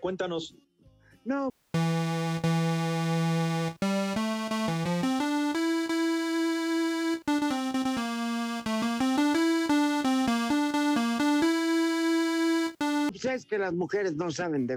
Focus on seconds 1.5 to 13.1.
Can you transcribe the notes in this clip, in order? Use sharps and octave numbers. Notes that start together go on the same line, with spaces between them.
E3
E3
G3
A3
A3
E3
F3
C4
D4
E4
E4
D4
D4
C4
C4
C4
A#3
A3
A#3
C4
D4
E4
D4
C4
A#3
D4
D4
A#3
D4
E4
D4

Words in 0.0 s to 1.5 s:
cuéntanos. No,